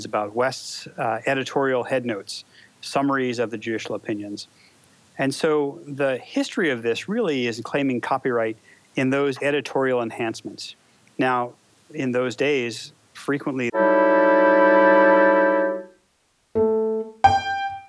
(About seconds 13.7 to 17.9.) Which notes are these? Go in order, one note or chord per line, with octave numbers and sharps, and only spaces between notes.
F#3 G3 D#4 E4 G4 A4
A3
G5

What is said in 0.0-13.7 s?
about West's uh, editorial headnotes, summaries of the judicial opinions. And so the history of this really is claiming copyright in those editorial enhancements. Now, in those days, frequently